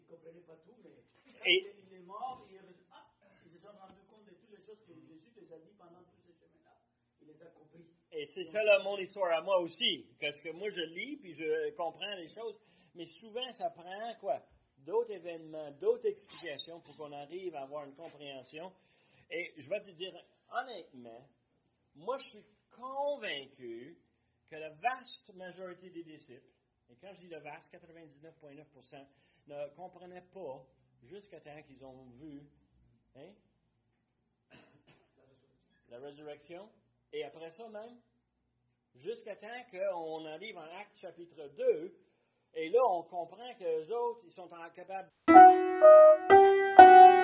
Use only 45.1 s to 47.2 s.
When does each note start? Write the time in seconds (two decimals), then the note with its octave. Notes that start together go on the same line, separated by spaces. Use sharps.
45.28 E4
45.34 F#4 F#5
45.83 D#5
46.30 G4
46.78 F#4 F#5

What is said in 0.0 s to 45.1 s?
ne comprenaient pas tout, mais quand il, est mort, il, ah, ils se sont rendus compte de toutes les choses que Jésus les a dit pendant tous ces chemins-là. Il les a compris. Et c'est ça là, mon histoire à moi aussi. Parce que moi, je lis, puis je comprends les choses. Mais souvent, ça prend quoi? D'autres événements, d'autres explications pour qu'on arrive à avoir une compréhension. Et je vais te dire, honnêtement, moi, je suis convaincu que la vaste majorité des disciples, et quand je dis le vaste, 99,9%, ne comprenaient pas jusqu'à temps qu'ils ont vu hein, la résurrection, et après ça même, jusqu'à temps qu'on arrive en Acte chapitre 2, et là, on comprend que les autres, ils sont capables